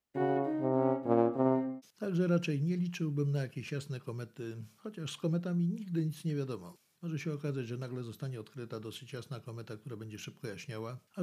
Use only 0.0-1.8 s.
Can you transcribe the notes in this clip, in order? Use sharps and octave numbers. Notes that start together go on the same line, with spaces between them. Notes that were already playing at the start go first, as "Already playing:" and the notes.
C#3 F#4
D#4
C3
C#4
A#2 C#4
C3 C4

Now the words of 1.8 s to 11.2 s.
Także raczej nie liczyłbym na jakieś jasne komety, chociaż z kometami nigdy nic nie wiadomo. Może się okazać, że nagle zostanie odkryta dosyć jasna kometa, która będzie szybko jaśniała, a